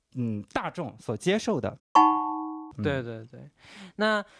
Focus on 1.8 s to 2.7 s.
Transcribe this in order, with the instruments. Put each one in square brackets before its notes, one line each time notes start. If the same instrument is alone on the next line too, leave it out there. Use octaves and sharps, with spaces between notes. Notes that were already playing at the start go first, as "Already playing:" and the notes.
[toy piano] D#4 F#5 G#5 A5 B5 C#6